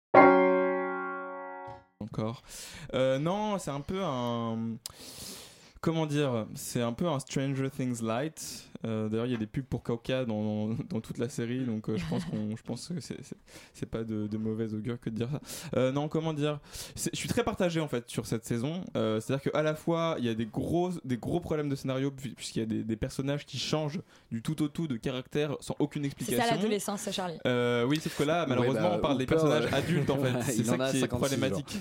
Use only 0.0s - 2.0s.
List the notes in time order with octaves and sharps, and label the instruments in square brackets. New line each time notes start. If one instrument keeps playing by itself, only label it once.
[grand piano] F#3 C#4 G5 C6 C7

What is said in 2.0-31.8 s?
encore. Euh, non, c'est un peu un. Comment dire C'est un peu un Stranger Things light. Euh, D'ailleurs, il y a des pubs pour Coca dans, dans, dans toute la série, donc euh, je pense qu'on, je pense que c'est- c'est c'est pas de, de mauvaise augure que de dire ça. Euh, non, comment dire C'est- Je suis très partagé en fait sur cette saison. Euh, C'est-à-dire qu'à la fois il y a des gros, des gros problèmes de scénario pu- puisqu'il y a des, des personnages qui changent du tout au tout de caractère sans aucune C'est explication. ça l'adolescence, ça, Charlie. Euh, oui, sauf que là, malheureusement, bah, on parle des personnages adultes en fait. C'est ça en qui est 56 problématique.